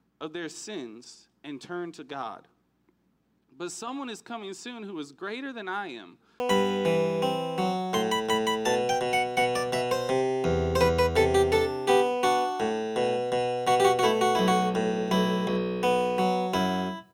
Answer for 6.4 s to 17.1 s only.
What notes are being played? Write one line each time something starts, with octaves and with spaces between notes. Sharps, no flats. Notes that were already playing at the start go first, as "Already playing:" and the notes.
Already playing: B3
G2 B5
E3
C4
F#3
A2 C6
B5
A2 B5
B5
B2 A5
G5
B2
F#5
B2 F#5
D5
B2 E5
C5
C3
E2
C5
E2 B4
B4
C3 A4
G4
D4 A4
B3 G4
D4 F#4
A2
B2
B2
B2 F#4
G4
F#4
F#4
A3 E4
F#4
B1 E4
F#4
A2
B1 E4
B1
B3
F#3
F#2 E4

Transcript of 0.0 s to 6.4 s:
of their sins and turn to God. But someone is coming soon who is greater than I am,